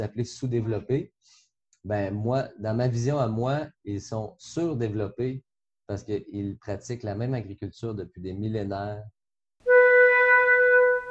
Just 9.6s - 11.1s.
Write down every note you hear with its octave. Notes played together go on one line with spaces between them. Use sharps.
B4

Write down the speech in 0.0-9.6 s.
appeler sous-développés, ben moi, dans ma vision à moi, ils sont surdéveloppés parce qu'ils pratiquent la même agriculture depuis des millénaires,